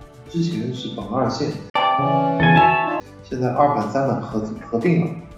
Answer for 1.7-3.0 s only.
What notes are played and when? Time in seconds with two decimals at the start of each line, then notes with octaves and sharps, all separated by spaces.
1.75 C3 B4 D5 G5 A5
1.99 C#3 E3 C#4
2.40 E2 C#3 A4 G#5
2.56 F#4 C#5 E5 F#5 G#5 A5
2.85 D4 D#4 F4